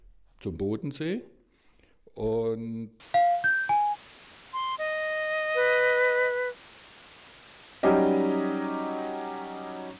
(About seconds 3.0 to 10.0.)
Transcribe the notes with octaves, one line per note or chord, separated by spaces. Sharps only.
F5
G6
G#5
C6
D#5
B4
F#3 G3 C#4 D#4 G4 D#5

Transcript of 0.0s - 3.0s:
zum Bodensee. Und